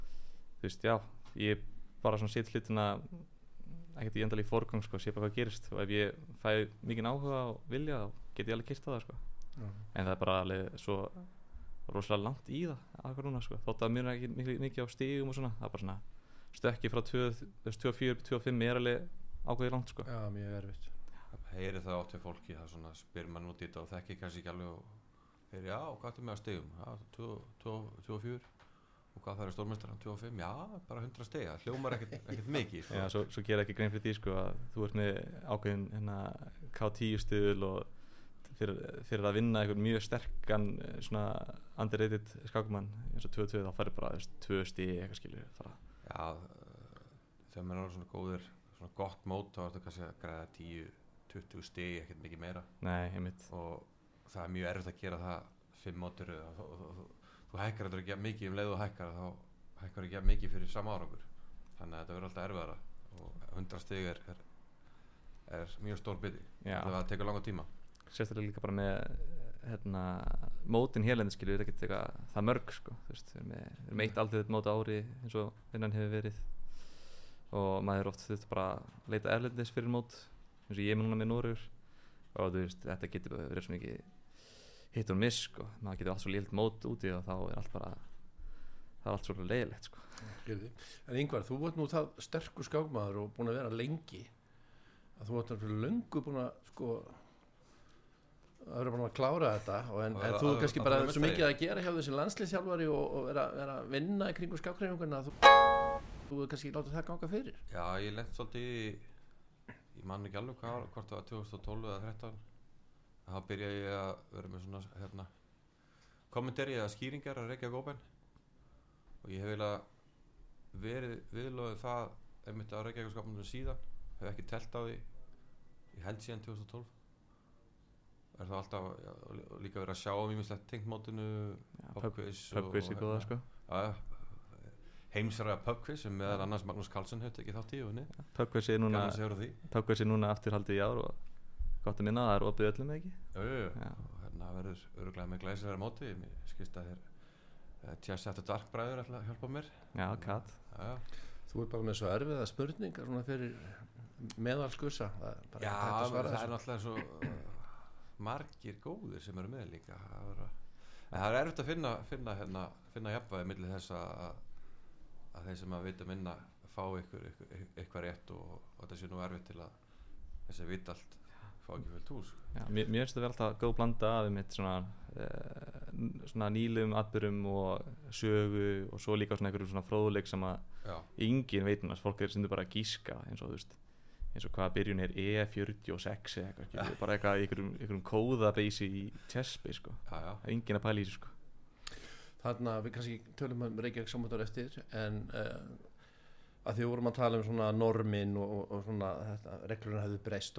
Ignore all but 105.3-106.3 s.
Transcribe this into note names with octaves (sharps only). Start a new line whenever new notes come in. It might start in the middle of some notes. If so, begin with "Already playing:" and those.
A#3 G#4 C#5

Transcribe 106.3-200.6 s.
þú kannski látið það ganga fyrir? Já, ég lent svolítið í ég man ekki alveg hvað, hvort það var 2012 eða 13 þá byrjaði ég að vera með svona hérna, kommentari eða skýringar að reykja gópen og ég hef eiginlega verið viðlóðið það einmitt að reykja skapnum síðan. Hef ekki telt á því. Ég held síðan 2012 er það alltaf já, líka verið að sjá um ímislegt tengt mótinu pubquiz pubquiz og góða hérna- sko. Heimsræða pubquiz sem meðal annars Magnús Karlsson hefði ekki þátt í og pubquiz er núna, pubquiz er núna afturhaldið í ár og gott að minna að það er opið öllum ekki? Og hérna það verður öruglega með glæsilega móti. Mér skilst að þeir Chess After Dark bræður ætla að hjálpa mér. Já, katt. Þú er bara með svo erfiða spurningar svona fyrir meðalskursa. Það bara Já, það er náttúrulega svo margir góðir sem eru með líka. Það en það er erfitt að finna finna, hérna, finna jafnvæði millir þess að, að þeir sem að vita minna fá ykkur, ykkur, eitthvað rétt og, og sé nú erfitt til að þessi vita allt fá ekki fullt hús. Já, mér, finnst þetta vel alltaf góð blanda að mitt svona, uh, svona nýlum atbyrjum og sögu og svo líka svona einhverjum svona fróðuleik sem að Já, engin veitum að fólk er sindur bara að gíska eins og þú veist eins og hvaða byrjun er E46 eða eitthvað, bara eitthvað einhverjum, kóðabeysi í chessbase sko. Það er engin að pæla í þessu sko. Þarna við kannski tölum um Reykjavík samvættur eftir en uh, að því vorum að tala um svona normin og, og, svona þetta, reglurinn hefðu breyst